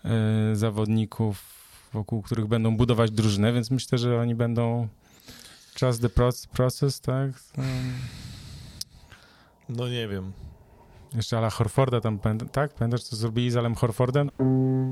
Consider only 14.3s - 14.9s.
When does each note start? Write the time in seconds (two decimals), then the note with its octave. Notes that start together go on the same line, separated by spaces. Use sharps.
14.39 C3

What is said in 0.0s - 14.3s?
y, zawodników, wokół których będą budować drużynę, więc myślę, że oni będą trust the process, tak? No nie wiem. Jeszcze Ala Horforda tam, tak? Pamiętasz, co zrobili z Alem Horfordem?